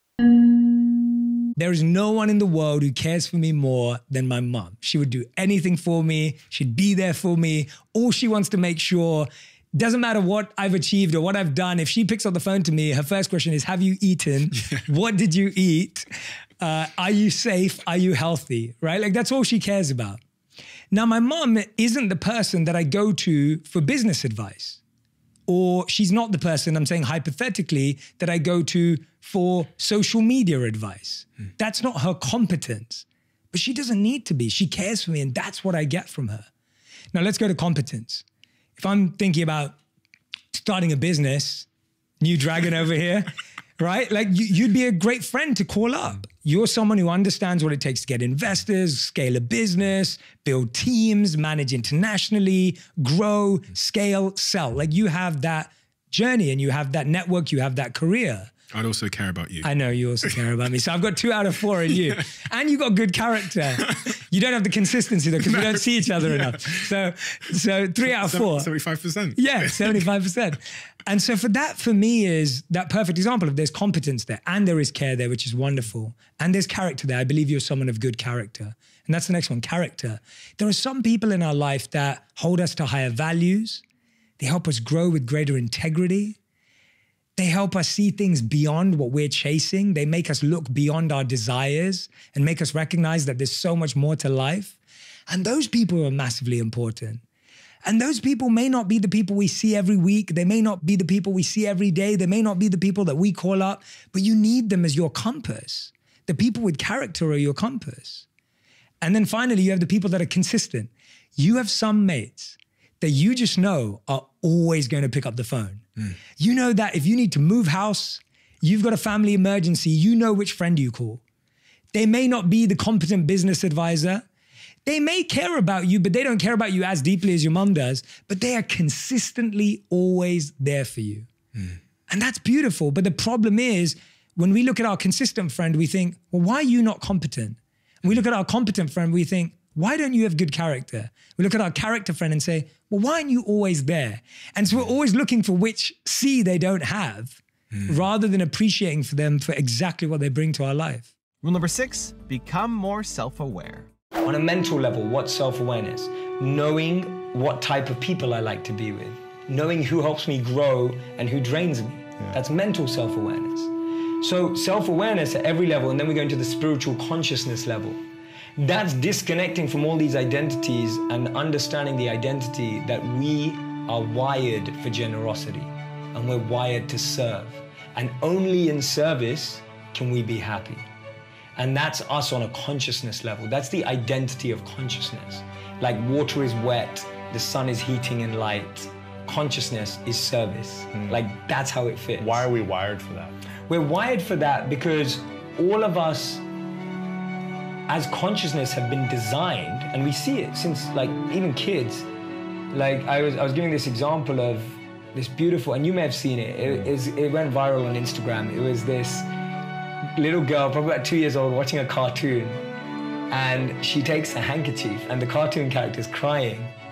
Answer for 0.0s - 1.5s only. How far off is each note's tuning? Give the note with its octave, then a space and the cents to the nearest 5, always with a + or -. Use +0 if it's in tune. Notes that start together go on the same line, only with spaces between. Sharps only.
A#3 +35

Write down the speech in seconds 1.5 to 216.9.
There is no one in the world who cares for me more than my mom. She would do anything for me. She'd be there for me. All she wants to make sure doesn't matter what I've achieved or what I've done. If she picks up the phone to me, her first question is, Have you eaten? what did you eat? Uh, are you safe? Are you healthy? Right? Like that's all she cares about. Now, my mom isn't the person that I go to for business advice, or she's not the person, I'm saying hypothetically, that I go to for social media advice. Hmm. That's not her competence, but she doesn't need to be. She cares for me, and that's what I get from her. Now, let's go to competence. If I'm thinking about starting a business, new dragon over here, right? Like you, would be a great friend to call up. Mm. You're someone who understands what it takes to get investors, scale a business, build teams, manage internationally, grow, mm. scale, sell. Like you have that journey and you have that network, you have that career. I'd also care about you. I know you also care about me. So I've got two out of four in you. And you got good character. You don't have the consistency though, because no. we don't see each other yeah. enough. So so three out of four. 75%. Yeah, 75%. and so for that, for me, is that perfect example of there's competence there and there is care there, which is wonderful. And there's character there. I believe you're someone of good character. And that's the next one, character. There are some people in our life that hold us to higher values. They help us grow with greater integrity. They help us see things beyond what we're chasing. They make us look beyond our desires and make us recognize that there's so much more to life. And those people are massively important. And those people may not be the people we see every week. They may not be the people we see every day. They may not be the people that we call up, but you need them as your compass. The people with character are your compass. And then finally, you have the people that are consistent. You have some mates that you just know are always going to pick up the phone. Mm. You know that if you need to move house, you've got a family emergency, you know which friend you call. They may not be the competent business advisor. They may care about you, but they don't care about you as deeply as your mom does, but they are consistently always there for you. Mm. And that's beautiful. But the problem is, when we look at our consistent friend, we think, well, why are you not competent? And we look at our competent friend, we think, why don't you have good character? We look at our character friend and say, well, why aren't you always there? And so we're hmm. always looking for which C they don't have hmm. rather than appreciating for them for exactly what they bring to our life. Rule number six become more self aware. On a mental level, what's self awareness? Knowing what type of people I like to be with, knowing who helps me grow and who drains me. That's mental self awareness. So, self awareness at every level, and then we go into the spiritual consciousness level. That's disconnecting from all these identities and understanding the identity that we are wired for generosity and we're wired to serve. And only in service can we be happy. And that's us on a consciousness level. That's the identity of consciousness. Like water is wet, the sun is heating and light. Consciousness is service. Hmm. Like that's how it fits. Why are we wired for that? We're wired for that because all of us as consciousness have been designed and we see it since like even kids. Like I was I was giving this example of this beautiful and you may have seen it. It, is, it went viral on Instagram. It was this little girl probably about two years old watching a cartoon. And she takes a handkerchief and the cartoon character is crying.